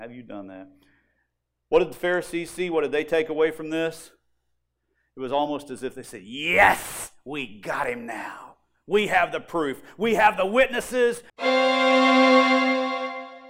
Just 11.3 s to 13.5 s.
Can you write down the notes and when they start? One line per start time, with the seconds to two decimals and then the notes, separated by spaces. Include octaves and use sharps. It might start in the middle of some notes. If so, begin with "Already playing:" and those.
11.41 C4 C5 C#5 F5